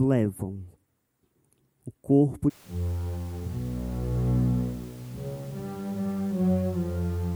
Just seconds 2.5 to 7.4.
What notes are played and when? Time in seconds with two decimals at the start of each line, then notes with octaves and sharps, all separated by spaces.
2.66 F2
3.49 B1 B2
5.14 C#2 C#3
5.55 G2 G3
5.96 G2 G3
6.38 F#2 F#3
6.79 F2 F3